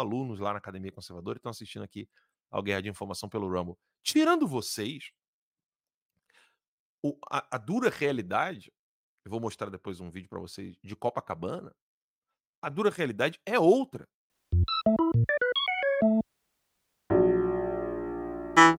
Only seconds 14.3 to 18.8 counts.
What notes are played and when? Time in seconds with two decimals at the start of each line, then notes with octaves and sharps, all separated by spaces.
14.52 F2
14.68 E6
14.86 A3
14.99 E4
15.14 A#2
15.29 D5
15.41 B4
15.56 C#6
15.68 F#5
15.83 C#5
16.02 A3
17.10 A#1 F#3
18.57 E3